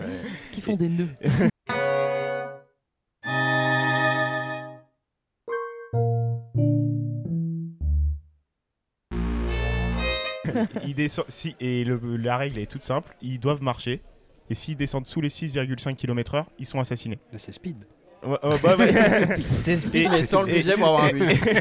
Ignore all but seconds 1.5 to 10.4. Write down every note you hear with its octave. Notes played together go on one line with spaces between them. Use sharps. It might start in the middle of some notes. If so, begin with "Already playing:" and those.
C#3 B3 C#5
C3 D#4 D#5 G#5 A6
A#4 C6 C#6 G6
A#2 A#4 F5
A#2 D3 D4
E3
D2
A#1
A4
C5 D#5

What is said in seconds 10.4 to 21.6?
Ils descendent, si, et le- la règle est toute simple ils doivent marcher. Et s'ils descendent sous les 6,5 km/h, ils sont assassinés. C'est speed. Ouais, ouais, bah, ouais. C'est speed, mais sans le et- budget pour avoir un bus.